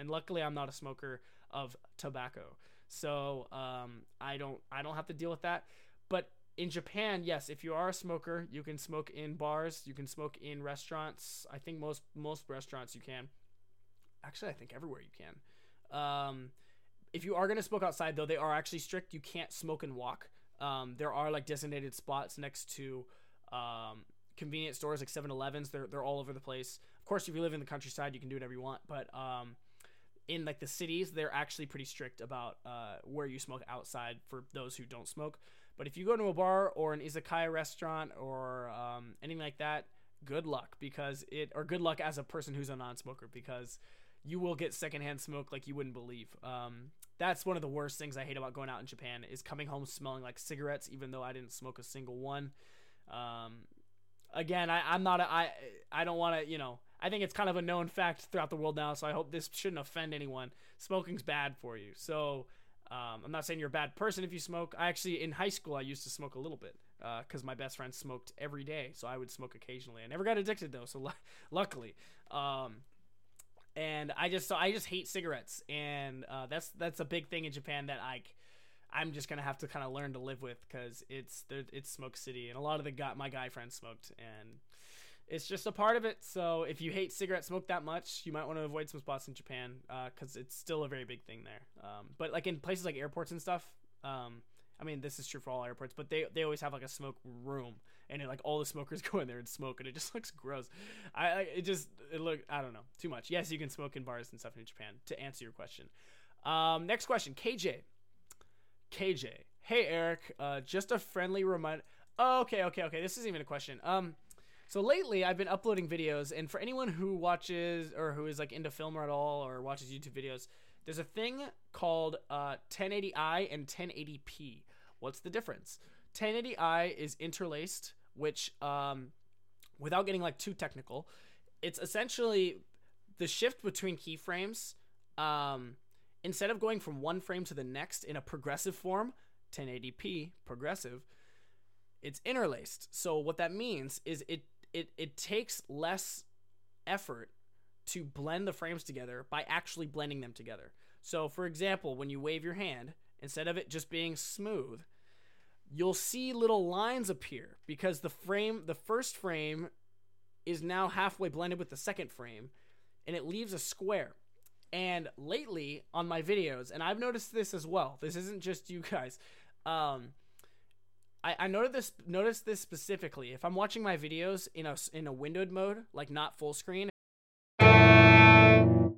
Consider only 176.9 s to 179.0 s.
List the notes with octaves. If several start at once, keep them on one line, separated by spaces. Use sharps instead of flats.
F#2 A#2 E3 A3